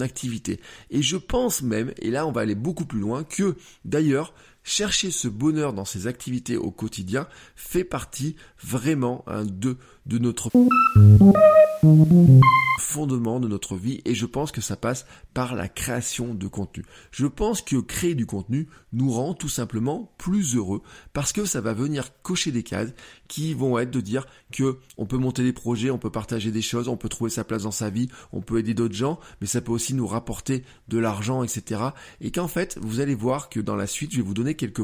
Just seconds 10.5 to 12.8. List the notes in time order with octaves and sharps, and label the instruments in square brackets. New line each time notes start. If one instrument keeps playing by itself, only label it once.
[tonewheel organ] B3
E6
G#2
G3
D#5
D#3
F3
C3
C6